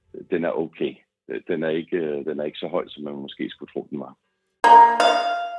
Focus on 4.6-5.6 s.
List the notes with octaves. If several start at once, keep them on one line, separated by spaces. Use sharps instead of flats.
A#3
F5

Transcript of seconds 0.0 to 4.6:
den er okay. Øh, den er ikke, øh, den er ikke så høj, som man måske skulle tro, den var.